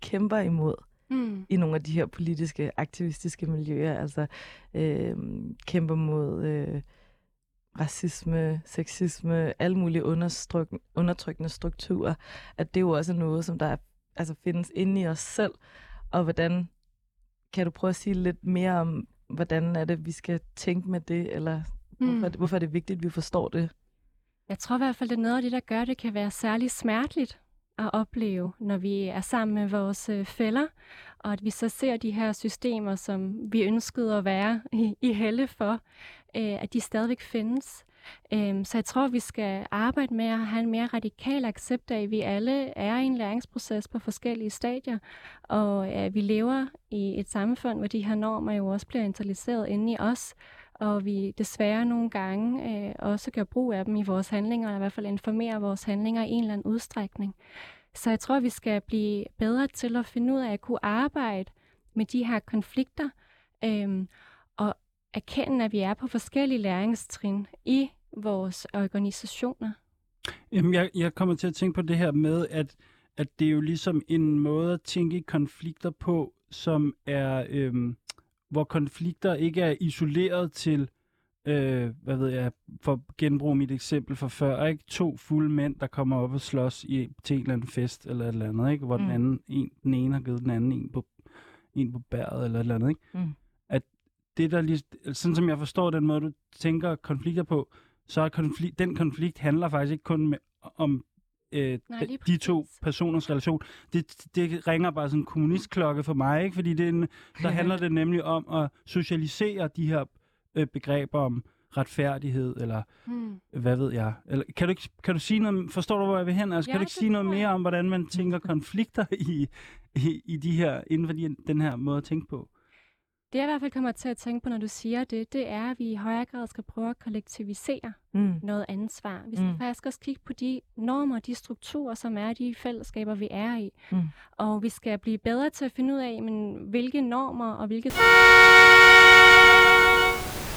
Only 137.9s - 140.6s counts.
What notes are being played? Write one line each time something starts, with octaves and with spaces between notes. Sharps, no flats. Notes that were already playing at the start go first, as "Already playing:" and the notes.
F#4 A#4 F#5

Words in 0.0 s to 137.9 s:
kæmper imod Mm. i nogle af de her politiske, aktivistiske miljøer, altså øh, kæmper mod øh, racisme, sexisme, alle mulige undertrykkende strukturer, at det jo også er noget, som der er, altså findes inde i os selv, og hvordan kan du prøve at sige lidt mere om, hvordan er det, vi skal tænke med det, eller hvorfor, Mm. er det, hvorfor er det vigtigt, at vi forstår det? Jeg tror i hvert fald, det er noget af det, der gør, at det kan være særlig smerteligt at opleve, når vi er sammen med vores øh, fælder, og at vi så ser de her systemer, som vi ønskede at være i, i helle for, øh, at de stadigvæk findes. Øh, så jeg tror, vi skal arbejde med at have en mere radikal accept af, at vi alle er i en læringsproces på forskellige stadier, og at vi lever i et samfund, hvor de her normer jo også bliver internaliseret inde i os, og vi desværre nogle gange øh, også gør brug af dem i vores handlinger, eller i hvert fald informerer vores handlinger i en eller anden udstrækning. Så jeg tror, vi skal blive bedre til at finde ud af at kunne arbejde med de her konflikter, øh, og erkende, at vi er på forskellige læringstrin i vores organisationer. Jamen, jeg, jeg kommer til at tænke på det her med, at, at det er jo ligesom en måde at tænke konflikter på, som er, Øh hvor konflikter ikke er isoleret til, øh, hvad ved jeg, for at genbruge mit eksempel fra før, ikke? To fulde mænd, der kommer op og slås i, til en eller anden fest eller et eller andet, ikke? Hvor mm. den, anden, en, den ene har givet den anden en på, en på bæret eller et eller andet, ikke? Mm. At det der lige, sådan som jeg forstår den måde, du tænker konflikter på, så er konflikt, den konflikt handler faktisk ikke kun med, om øh, Nej, de, to personers relation. Det, det ringer bare sådan en kommunistklokke for mig, ikke? fordi det er en, så handler det nemlig om at socialisere de her øh, begreber om retfærdighed, eller Hmm. hvad ved jeg. Eller, kan, du ikke, kan du sige noget, forstår du, hvor jeg vil hen? Altså, Ja, kan du ikke sige noget jeg. mere om, hvordan man tænker konflikter i, i, i de her, inden for de, den her måde at tænke på? Det jeg i hvert fald kommer til at tænke på, når du siger det, det er, at vi i højere grad skal prøve at kollektivisere Mm. noget ansvar. Vi skal Mm. faktisk også kigge på de normer, de strukturer, som er de fællesskaber, vi er i. Mm. Og vi skal blive bedre til at finde ud af, men, hvilke normer og hvilke